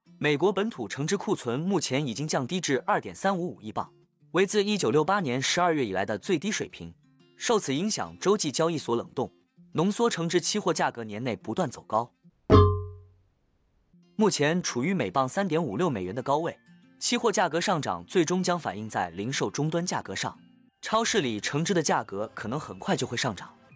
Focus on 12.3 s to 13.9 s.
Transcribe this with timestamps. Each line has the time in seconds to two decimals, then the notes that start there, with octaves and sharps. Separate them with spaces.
12.50 G1 F#2 G#4 C6 D6